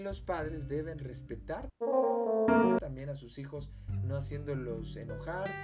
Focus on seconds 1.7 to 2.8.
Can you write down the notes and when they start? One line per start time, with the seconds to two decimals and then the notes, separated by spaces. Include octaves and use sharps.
1.81 A#3
1.87 C#4
1.92 C4
2.03 A#3
2.26 A3
2.48 A3 A#3
2.63 F#3